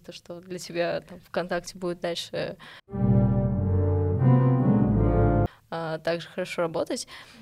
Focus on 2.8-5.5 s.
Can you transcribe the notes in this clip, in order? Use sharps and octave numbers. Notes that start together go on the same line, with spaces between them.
F1 A#2 G3
F#2 D3
C3 F3 F#3 B3 C4
C#2 A#2 D3 F#3 G#3
A1 G#2 D3 F3